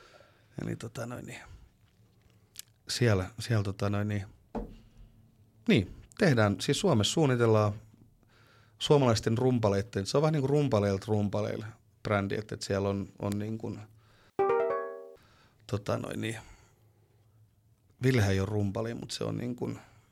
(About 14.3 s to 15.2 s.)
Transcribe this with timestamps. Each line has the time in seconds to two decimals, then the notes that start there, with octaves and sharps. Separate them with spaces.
14.39 G4
14.49 A#4
14.60 E5
14.70 C#5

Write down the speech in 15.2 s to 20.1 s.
tota noin, niin, Villehän ei ole rumpali, mutta se on niin kuin